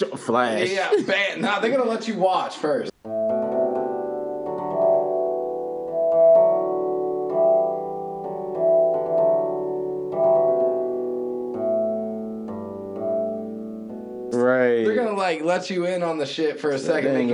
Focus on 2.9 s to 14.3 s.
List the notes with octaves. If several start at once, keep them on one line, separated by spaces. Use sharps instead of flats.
A2
B2
D3
C3
D3
D3 F#3
D3 F#3
E3 G3
D3 F#3
E3
E3
E3
D3 F#3
E3 G3
D3 F#3
E3 G3
D3
E3
D3 F#3
E3 G3
D3 F#3
E3
C3
B2
A2
G2
A2
B2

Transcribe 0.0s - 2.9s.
right. Flash. Yeah, bam. Nah, they're gonna let you watch first.